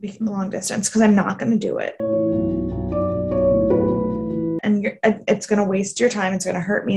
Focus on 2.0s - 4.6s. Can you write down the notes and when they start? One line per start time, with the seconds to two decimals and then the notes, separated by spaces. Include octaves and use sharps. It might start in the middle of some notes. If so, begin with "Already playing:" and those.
Already playing: A2 C#5
2.13 E3
2.32 B1
2.52 B1
2.71 B1
2.91 B1 D5
3.11 B1
3.31 B1 C#5
3.51 A2
3.70 B1 B4
3.90 A2
4.10 E3
4.30 E3